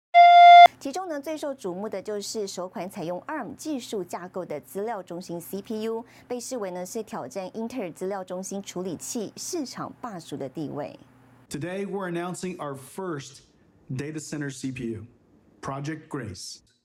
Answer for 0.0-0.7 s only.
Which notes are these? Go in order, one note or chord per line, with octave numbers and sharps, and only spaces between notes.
F5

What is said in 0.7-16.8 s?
其中呢最受瞩目的就是首款采用 ARM 技术架构的资料中心 CPU，被视为呢是挑战英特尔资料中心处理器市场霸主的地位。Today we're announcing our first data center CPU, Project Grace。